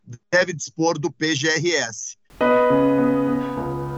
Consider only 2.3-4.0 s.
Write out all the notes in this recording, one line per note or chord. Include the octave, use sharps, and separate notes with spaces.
B3 B4 D#5
C#3
B3
B3
C#2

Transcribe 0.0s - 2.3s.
deve dispor do PGRS.